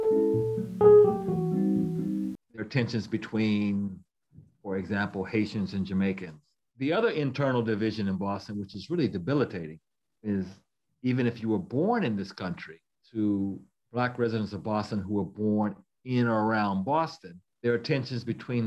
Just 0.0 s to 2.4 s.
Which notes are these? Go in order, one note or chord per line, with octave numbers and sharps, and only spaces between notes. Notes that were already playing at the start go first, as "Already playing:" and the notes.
Already playing: A4
G#3 C#4 E4
A#2
F#3 A3
A#2 G#4
F#3 A3 G4
E3 F#4
G3 C4 D#4
E3
G3 C4 D#4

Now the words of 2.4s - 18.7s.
there are tensions between, for example, Haitians and Jamaicans. The other internal division in Boston, which is really debilitating, is even if you were born in this country, to Black residents of Boston who were born in or around Boston, there are tensions between